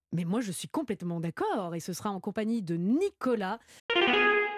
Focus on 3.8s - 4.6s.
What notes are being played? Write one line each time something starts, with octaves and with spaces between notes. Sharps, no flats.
A#4
F4
G4
B3
G#4